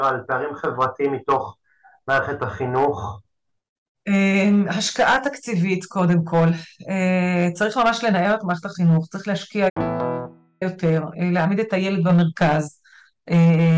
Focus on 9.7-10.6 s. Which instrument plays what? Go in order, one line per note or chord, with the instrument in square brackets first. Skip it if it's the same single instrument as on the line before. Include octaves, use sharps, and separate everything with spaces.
[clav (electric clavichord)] A2 [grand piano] E3 B3 E4
[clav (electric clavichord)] B2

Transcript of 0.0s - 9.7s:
על פערים חברתיים מתוך מערכת החינוך? השקעה תקציבית קודם כל, צריך ממש לנער את מערכת החינוך, צריך להשקיע